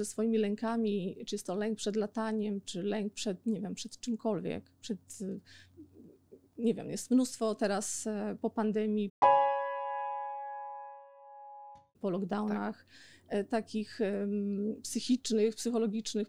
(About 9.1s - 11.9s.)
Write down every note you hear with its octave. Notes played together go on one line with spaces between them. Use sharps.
C#5 G#5 B5